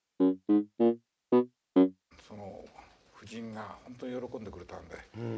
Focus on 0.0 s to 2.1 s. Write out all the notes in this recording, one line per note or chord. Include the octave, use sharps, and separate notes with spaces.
F#2
G#2
A#2
B2
F#2